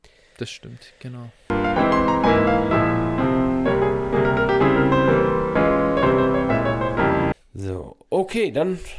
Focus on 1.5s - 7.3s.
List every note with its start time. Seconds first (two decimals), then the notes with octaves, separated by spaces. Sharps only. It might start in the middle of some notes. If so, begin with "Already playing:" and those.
Already playing: G2 A#3 F4
1.64 F5
1.76 E3 G#3 C4 E4 G5
1.92 C6
2.08 A#5
2.24 G#2 E3 A#3 E4 G#5
2.47 F5
2.71 A#2 F3 G#3 E4 E5
3.18 C3 F3 C4
3.66 C3 G3 A#3 C#5
3.82 G#4
4.13 C3 G3 A#3 G#4
4.25 A#4
4.37 A#4
4.49 G4
4.60 C#3 G3 C4 E4 G#4
4.76 A#4
4.92 C5
5.08 E3 G3 A#3
5.55 E3 G#3 C#4 F4
5.97 C#5
6.02 C3 E3 G3 C4 C5
6.18 C5
6.34 C#5
6.49 A#2 G#3 E4 E5
6.65 C#5
6.81 C5
6.97 F2 C#3 G3 A#3 E4 A#4